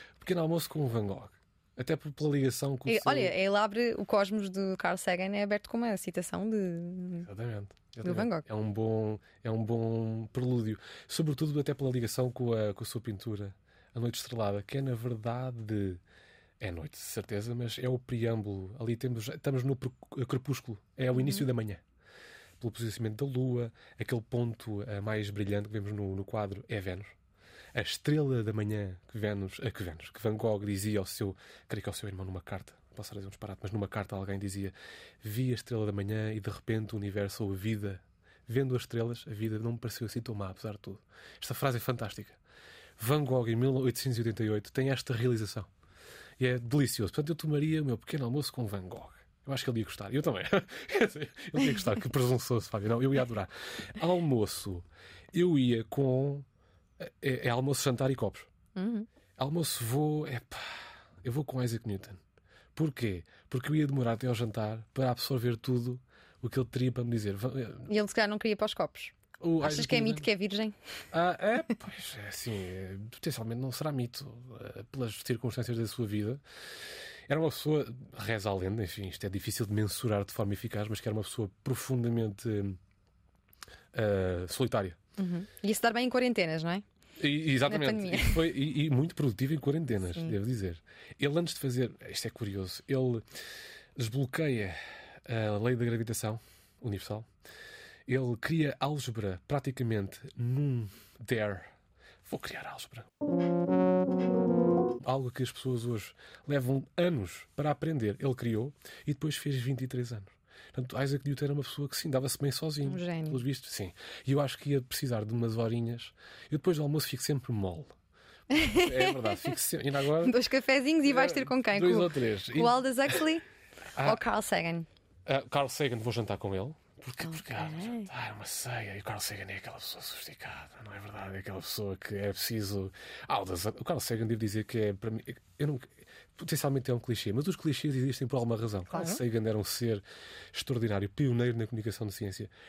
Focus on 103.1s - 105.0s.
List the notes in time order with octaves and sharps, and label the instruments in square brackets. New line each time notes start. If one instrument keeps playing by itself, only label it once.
[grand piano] D4
[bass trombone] F3 [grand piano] C#4
[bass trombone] F#3 [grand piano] C#4
[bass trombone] F#3 [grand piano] C4
[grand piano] A#3
B3
A#3
[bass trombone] F3 [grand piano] B3
[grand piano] B3
F4
F#4